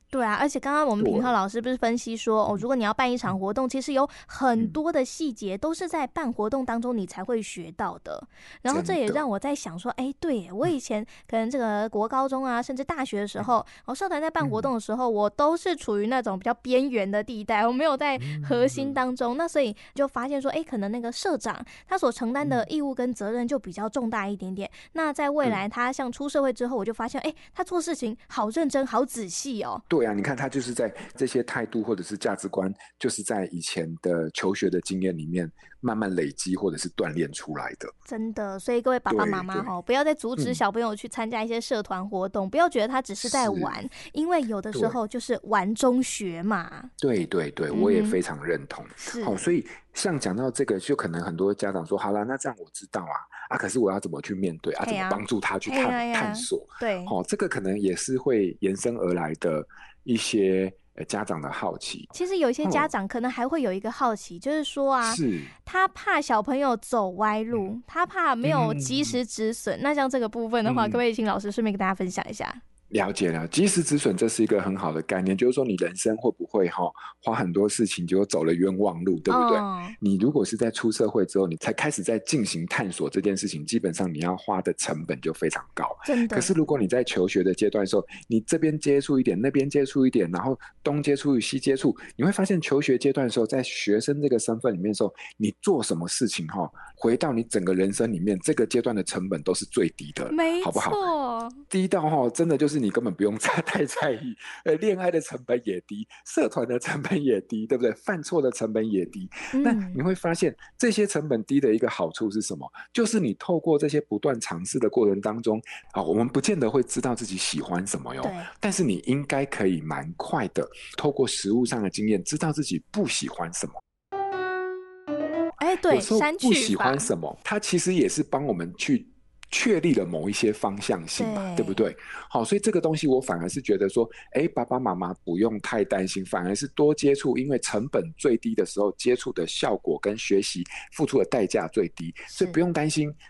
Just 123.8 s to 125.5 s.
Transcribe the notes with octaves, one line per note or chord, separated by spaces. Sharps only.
G4
F#4
D4
D#4
E4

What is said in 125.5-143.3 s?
哎，对，有时候不喜欢什么，它其实也是帮我们去。确立了某一些方向性嘛，对，对不对？好，所以这个东西我反而是觉得说，哎，爸爸妈妈不用太担心，反而是多接触，因为成本最低的时候，接触的效果跟学习付出的代价最低，所以不用担心，